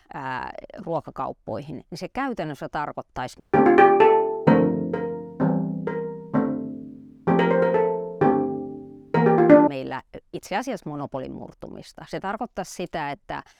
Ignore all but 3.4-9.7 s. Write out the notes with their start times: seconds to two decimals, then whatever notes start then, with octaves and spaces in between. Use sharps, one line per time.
3.54 D3 A3 C4 G4
3.66 F4
3.78 G4
4.00 A4
4.47 D3 F3 A3 C4 A#4
4.94 A#4
5.40 E3 G3 C4
5.87 A#4
6.34 D3 A3 C4
7.27 F3 A3 C4 G4
7.39 A#4
7.51 C5
7.62 A#4
7.74 A4
8.21 D3 A3 C4 G4
9.14 E3 A#3 A#4
9.26 G4
9.38 F4
9.50 D4